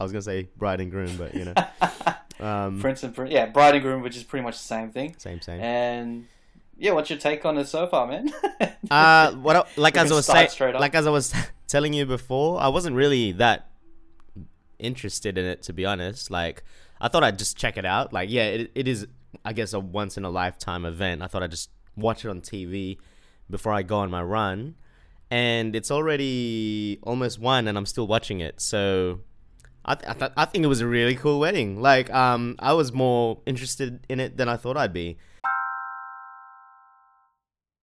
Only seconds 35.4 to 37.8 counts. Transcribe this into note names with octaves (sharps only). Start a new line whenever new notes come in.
G5 A#5 C6 E6 F6 G6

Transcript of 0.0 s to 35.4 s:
I was gonna say bride and groom, but you know, um, Prince and Prin- yeah, bride and groom, which is pretty much the same thing. same same. And yeah, what's your take on it so far, man? Uh, what I- like as I was saying, like as I was telling you before, I wasn't really that interested in it to be honest. Like I thought I'd just check it out. Like yeah, it, it is I guess a once in a lifetime event. I thought I'd just watch it on TV before I go on my run. And it's already almost one, and I'm still watching it. So I, th- I, th- I think it was a really cool wedding. Like, um, I was more interested in it than I thought I'd be.